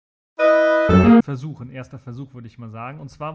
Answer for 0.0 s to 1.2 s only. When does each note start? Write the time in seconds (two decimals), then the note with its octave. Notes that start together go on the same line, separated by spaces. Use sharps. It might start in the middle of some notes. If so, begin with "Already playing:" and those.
0.39 E4 B4 D#5
0.89 F#2 A4
1.03 A#3 G#4